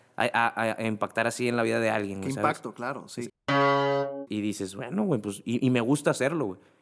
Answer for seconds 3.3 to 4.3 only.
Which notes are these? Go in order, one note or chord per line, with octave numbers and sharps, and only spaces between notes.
C#3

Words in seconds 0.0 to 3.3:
a- a- a impactar así en la vida de alguien? Qué sabes? impacto, claro, sí.